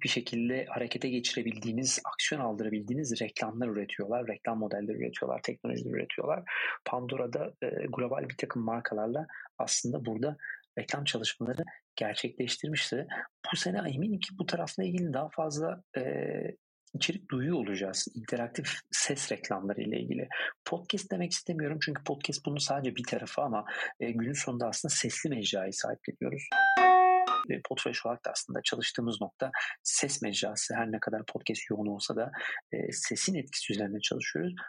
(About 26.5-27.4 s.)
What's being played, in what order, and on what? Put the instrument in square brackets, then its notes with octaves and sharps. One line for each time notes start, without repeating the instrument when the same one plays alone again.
[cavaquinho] G5
F#4
D#6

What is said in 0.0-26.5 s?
bir şekilde harekete geçirebildiğiniz, aksiyon aldırabildiğiniz reklamlar üretiyorlar, reklam modelleri üretiyorlar, teknolojiler üretiyorlar. Pandora'da e, global bir takım markalarla aslında burada reklam çalışmaları gerçekleştirmişti. Bu sene eminim ki bu tarafla ilgili daha fazla e, içerik duyuyor olacağız. interaktif ses reklamları ile ilgili. Podcast demek istemiyorum çünkü podcast bunun sadece bir tarafı ama e, günün sonunda aslında sesli mecrayı sahipleniyoruz.